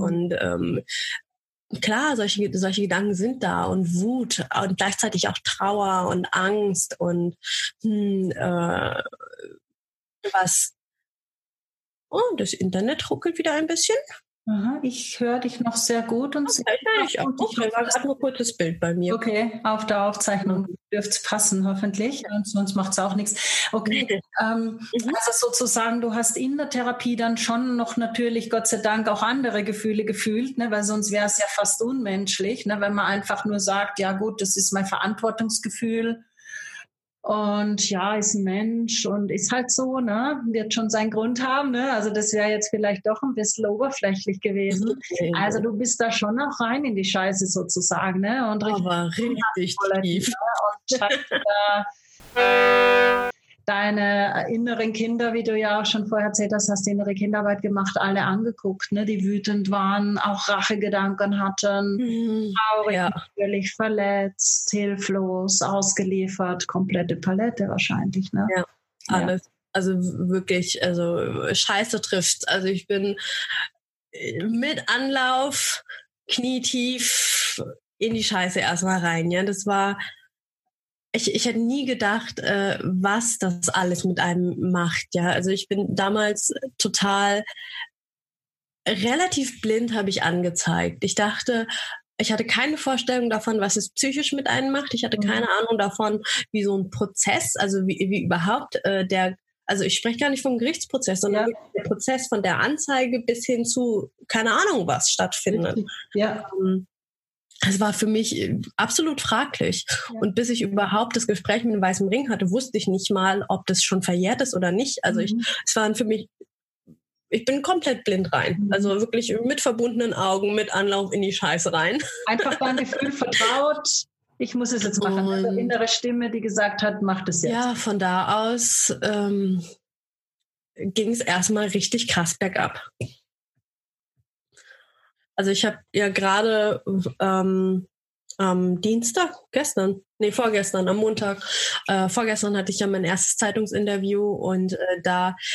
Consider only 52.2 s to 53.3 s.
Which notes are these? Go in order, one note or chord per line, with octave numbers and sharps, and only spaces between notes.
G3 B3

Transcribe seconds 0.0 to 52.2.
und ähm, klar, solche, solche Gedanken sind da und Wut und gleichzeitig auch Trauer und Angst und hm, äh, was. Oh, das Internet ruckelt wieder ein bisschen. Aha, ich höre dich noch sehr gut und okay, sehr ich auch. War gerade nur kurzes Bild bei mir. Okay, auf der Aufzeichnung mhm. dürfte es passen, hoffentlich. Und sonst macht es auch nichts. Okay, ähm, mhm. also sozusagen, du hast in der Therapie dann schon noch natürlich, Gott sei Dank, auch andere Gefühle gefühlt, ne? weil sonst wäre es ja fast unmenschlich, ne? wenn man einfach nur sagt, ja gut, das ist mein Verantwortungsgefühl und ja, ist ein Mensch und ist halt so, ne? Wird schon seinen Grund haben, ne? Also das wäre jetzt vielleicht doch ein bisschen oberflächlich gewesen. Okay. Also du bist da schon auch rein in die Scheiße sozusagen, ne? Und richtig, Aber richtig tief. Ne? Und da